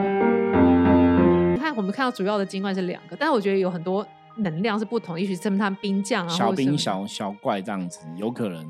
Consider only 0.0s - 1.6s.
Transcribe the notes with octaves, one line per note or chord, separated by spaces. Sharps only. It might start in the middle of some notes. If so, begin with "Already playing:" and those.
Already playing: G3
A#3
F2
F2
F3